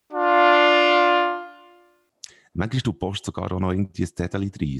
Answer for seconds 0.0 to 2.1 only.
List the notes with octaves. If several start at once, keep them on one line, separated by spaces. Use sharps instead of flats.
D4 F4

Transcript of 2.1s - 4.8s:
manchmal du Post sogar auch noch irgendwie ein Zettel drin.